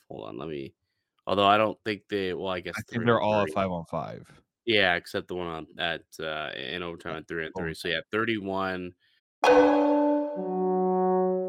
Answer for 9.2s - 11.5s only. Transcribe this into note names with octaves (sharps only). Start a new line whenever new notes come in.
D4 B4 C#5 G#5
F#3